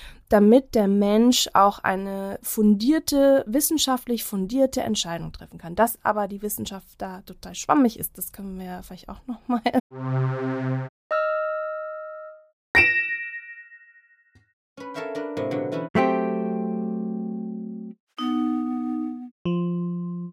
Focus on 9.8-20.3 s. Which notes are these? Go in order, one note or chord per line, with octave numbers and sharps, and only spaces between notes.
C3
D#5 E6 F6
A#6 D7 E7
C#4 B4
A4 A#4 C#5 E5 F5 G5
D4 A#4 B4
A2 C3 G#3 A#3
B2 D3 F#3
E3 C#4 E4 B4
F#3 A3 C4 G4
B3 D#4
F3